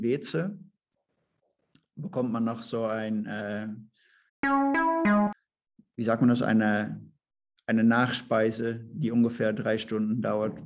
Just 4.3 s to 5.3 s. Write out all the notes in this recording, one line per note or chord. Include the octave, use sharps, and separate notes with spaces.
C#4
E4
G#3